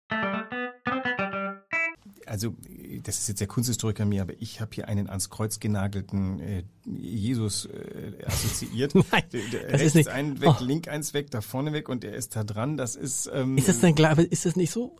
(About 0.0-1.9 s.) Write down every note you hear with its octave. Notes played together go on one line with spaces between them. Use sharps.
A3
G3
A3
B3
B3
C4
B3
G3
G3
E4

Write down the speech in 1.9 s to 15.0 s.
also das ist jetzt der Kunsthistoriker mir, aber ich habe hier einen ans Kreuz genagelten äh, Jesus äh, assoziiert. Nein, der, der das ist nicht. einen weg, Oh. link eins weg, da vorne weg und er ist da dran. Das ist ähm, Ist das denn klar? Ist das nicht so?